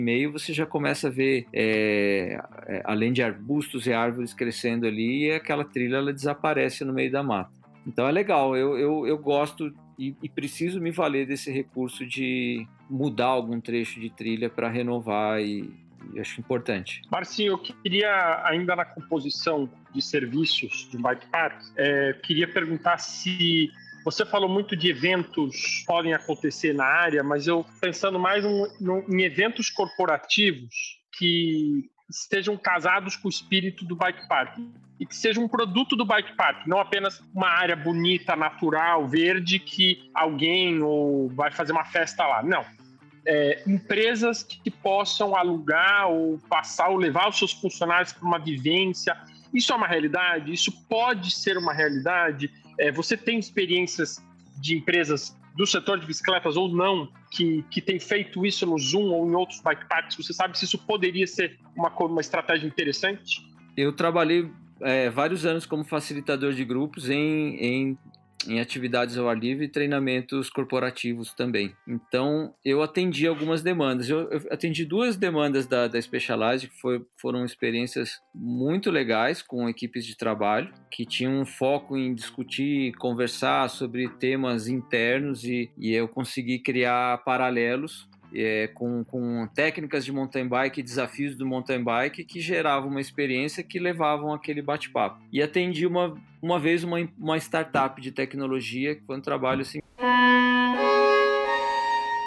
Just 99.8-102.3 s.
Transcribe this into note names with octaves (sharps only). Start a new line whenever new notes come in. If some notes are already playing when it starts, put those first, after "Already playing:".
B3
G#4 C#5
A#5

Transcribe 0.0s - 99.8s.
meio, você já começa a ver, é, é, além de arbustos e árvores crescendo ali, e aquela trilha ela desaparece no meio da mata. Então é legal, eu, eu, eu gosto e, e, preciso me valer desse recurso de mudar algum trecho de trilha para renovar e, acho importante. Marcinho, eu queria ainda na composição de serviços de bike park, é, queria perguntar se você falou muito de eventos podem acontecer na área, mas eu pensando mais um, um, em eventos corporativos que estejam casados com o espírito do bike park e que seja um produto do bike park, não apenas uma área bonita, natural, verde que alguém ou vai fazer uma festa lá. Não. É, empresas que possam alugar ou passar ou levar os seus funcionários para uma vivência. Isso é uma realidade? Isso pode ser uma realidade? É, você tem experiências de empresas do setor de bicicletas ou não que, que tem feito isso no Zoom ou em outros bike parks? Você sabe se isso poderia ser uma, uma estratégia interessante? Eu trabalhei é, vários anos como facilitador de grupos em, em em atividades ao ar livre e treinamentos corporativos também. Então, eu atendi algumas demandas. Eu, eu atendi duas demandas da, da Specialized, que foi, foram experiências muito legais com equipes de trabalho, que tinham um foco em discutir, conversar sobre temas internos e, e eu consegui criar paralelos é, com, com, técnicas de mountain bike, desafios do mountain bike que geravam uma experiência que levavam aquele bate-papo. E atendi uma, uma vez uma, uma startup de tecnologia, que foi um trabalho assim,